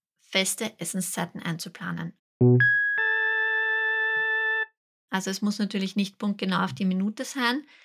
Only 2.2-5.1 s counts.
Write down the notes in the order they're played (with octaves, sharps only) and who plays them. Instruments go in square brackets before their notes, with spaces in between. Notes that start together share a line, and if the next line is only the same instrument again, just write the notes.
[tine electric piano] B2
G#6
[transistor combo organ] A4 A5